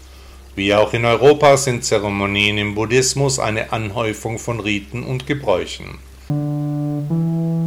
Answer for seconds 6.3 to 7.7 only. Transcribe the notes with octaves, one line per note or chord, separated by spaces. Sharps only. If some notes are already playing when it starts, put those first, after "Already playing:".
Already playing: D3
E3